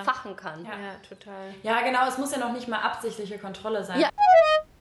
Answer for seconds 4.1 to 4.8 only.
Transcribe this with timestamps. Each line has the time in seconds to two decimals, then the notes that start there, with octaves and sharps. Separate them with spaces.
4.20 G#5
4.27 F#5
4.34 E5
4.40 D#5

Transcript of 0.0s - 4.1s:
entfachen kann. Ja, total. Ja, genau, es muss ja noch nicht mal absichtliche Kontrolle sein. Ja.